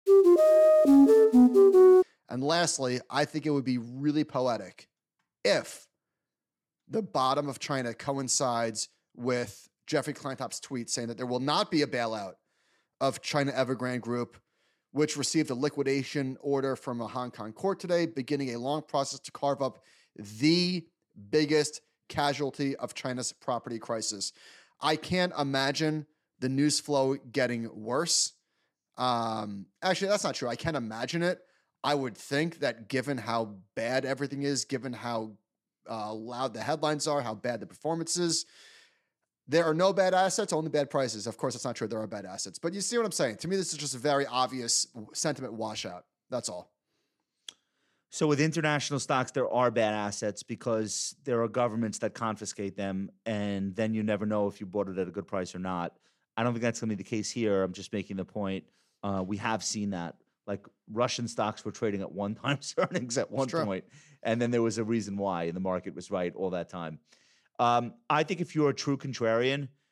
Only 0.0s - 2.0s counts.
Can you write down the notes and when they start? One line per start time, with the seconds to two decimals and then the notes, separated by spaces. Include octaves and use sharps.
0.07 G4
0.24 F4
0.37 D#5
0.86 C#4
1.08 A4
1.33 B3
1.54 G4
1.73 F#4